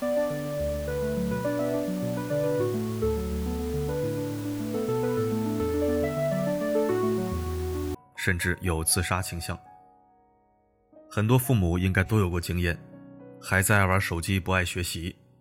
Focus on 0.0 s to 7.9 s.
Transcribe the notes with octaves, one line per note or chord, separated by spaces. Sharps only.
B3 D5
D4 D5
D3 D5
D3
D2
D2
D3 B4
A3
F#3
B2 B4
D4 D5
B3 E5
D4 D5
F#3
B2
D4 B4
D3 D5
D4 B4
A2 F#4
A3
A2
D2 A4
F#3
D2
B3
B3
D3
D4 B4
A2
D4
A2
D4
A3
B3 A4
B2 A4
B3 B4
A2 A4
A3
D4
E2 A4
D4
D5
B3
D3 E5
D3 E5
F#3 D5
D4 D5
A3 D5
D4 A4
A2 F#4
A3
F#3
E2
E2
E2
D4